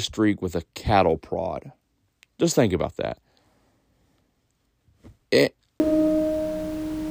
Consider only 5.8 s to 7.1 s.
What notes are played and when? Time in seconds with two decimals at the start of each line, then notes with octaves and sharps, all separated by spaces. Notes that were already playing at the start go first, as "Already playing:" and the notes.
Already playing: D#4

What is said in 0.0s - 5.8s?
streak with a cattle prod. Just think about that. It